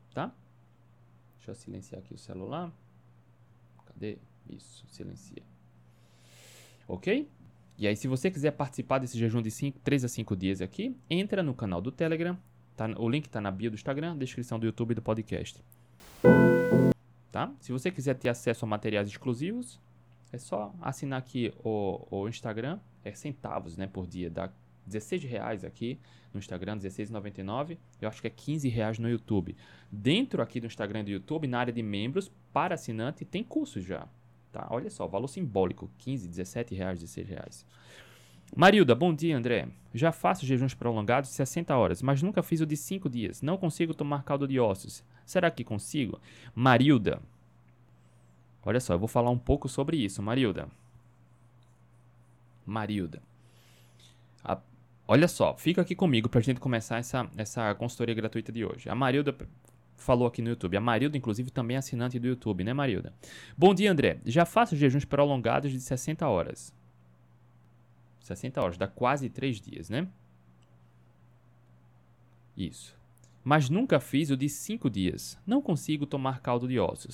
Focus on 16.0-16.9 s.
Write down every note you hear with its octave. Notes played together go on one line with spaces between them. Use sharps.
C3 F3 A3 B4
C3 F3 A3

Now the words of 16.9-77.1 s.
Tá? Se você quiser ter acesso a materiais exclusivos, é só assinar aqui o, o Instagram. É centavos né, por dia, dá 16 reais aqui no Instagram, 16,99. Eu acho que é 15 reais no YouTube. Dentro aqui do Instagram e do YouTube, na área de membros, para assinante, tem cursos já. Tá? Olha só, valor simbólico, 15, 17 reais, 16 reais. Marilda, bom dia, André. Já faço jejuns prolongados de 60 horas, mas nunca fiz o de 5 dias. Não consigo tomar caldo de ossos. Será que consigo? Marilda. Olha só, eu vou falar um pouco sobre isso, Marilda. Marilda. A, Olha só, fica aqui comigo pra gente começar essa, essa consultoria gratuita de hoje. A Marilda falou aqui no YouTube. A Marilda, inclusive, também é assinante do YouTube, né, Marilda? Bom dia, André. Já faço jejuns prolongados de 60 horas. 60 horas, dá quase 3 dias, né? Isso. Mas nunca fiz o de 5 dias. Não consigo tomar caldo de ossos.